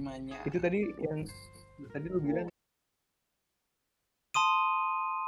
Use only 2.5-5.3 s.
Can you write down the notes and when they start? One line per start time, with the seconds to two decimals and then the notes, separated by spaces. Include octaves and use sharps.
4.34 A5 C6 D#6 D#7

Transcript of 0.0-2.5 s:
Manyar. Itu tadi yang tadi lu bilang Oh,